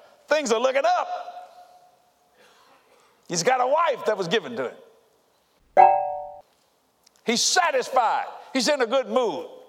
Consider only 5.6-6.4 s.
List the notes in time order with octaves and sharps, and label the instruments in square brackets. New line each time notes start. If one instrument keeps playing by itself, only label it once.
[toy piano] D5 F#5 G5 A5 A#5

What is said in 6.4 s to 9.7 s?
He's satisfied. He's in a good mood.